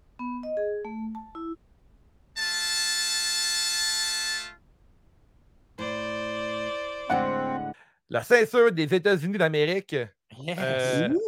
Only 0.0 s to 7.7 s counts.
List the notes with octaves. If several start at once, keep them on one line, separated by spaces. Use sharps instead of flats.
B3
D#5
G#4
A3
A5
E4
A3 F4 A5
A2 C5 D5
A2 D3 G#3 C4 F#5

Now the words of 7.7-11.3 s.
la ceinture des États-Unis d'Amérique. Yes. Euh,